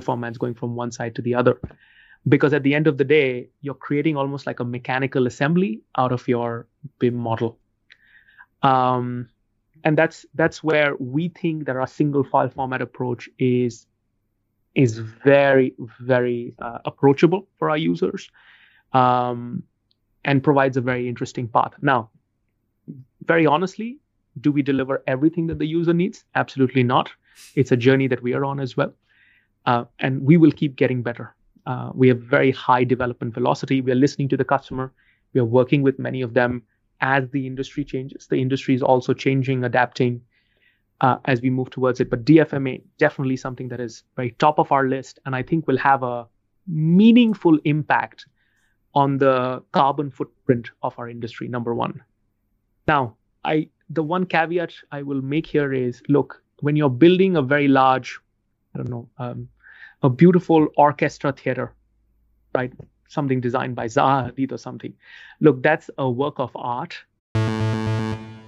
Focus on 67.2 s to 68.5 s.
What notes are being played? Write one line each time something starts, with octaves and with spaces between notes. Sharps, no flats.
A2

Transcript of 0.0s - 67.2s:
formats going from one side to the other. Because at the end of the day, you're creating almost like a mechanical assembly out of your BIM model. Um, and that's that's where we think that our single file format approach is is very very uh, approachable for our users um, and provides a very interesting path. Now, very honestly, do we deliver everything that the user needs? Absolutely not. It's a journey that we are on as well. Uh, and we will keep getting better. Uh, we have very high development velocity. We are listening to the customer. We are working with many of them as the industry changes. The industry is also changing, adapting uh, as we move towards it. But DFMA definitely something that is very top of our list, and I think will have a meaningful impact on the carbon footprint of our industry. Number one. Now, I the one caveat I will make here is look, when you're building a very large, I don't know, um, a beautiful orchestra theater, right? Something designed by Zaha Hadid or something. Look, that's a work of art.